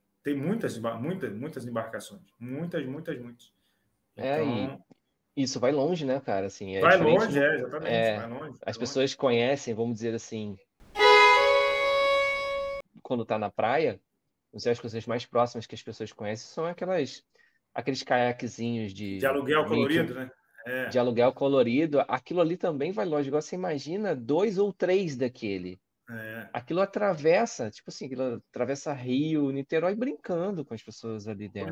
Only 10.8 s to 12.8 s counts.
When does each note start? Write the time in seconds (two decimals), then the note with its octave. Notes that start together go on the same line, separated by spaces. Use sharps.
10.97 G#4 B4
11.38 C#5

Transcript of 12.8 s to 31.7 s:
quando tá na praia, as coisas mais próximas que as pessoas conhecem são aquelas aqueles caiaquezinhos de. De aluguel colorido, né? É. De aluguel colorido. Aquilo ali também vai longe. Igual você imagina dois ou três daquele. É. Aquilo atravessa, tipo assim, aquilo atravessa Rio, Niterói, brincando com as pessoas ali dentro.